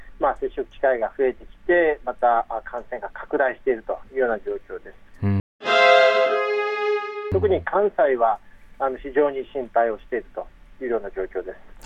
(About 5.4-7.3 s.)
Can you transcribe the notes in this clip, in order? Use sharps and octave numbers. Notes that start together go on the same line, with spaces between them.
G#4 C5 E5 F5
G#4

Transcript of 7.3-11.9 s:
特に関西はあの非常に心配をしているというような状況です。